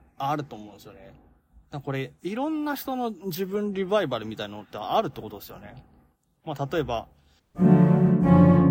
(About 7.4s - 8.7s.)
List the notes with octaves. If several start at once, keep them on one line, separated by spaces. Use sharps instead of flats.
D3 F3 F#3 A3
F#1 D3 F3 C#4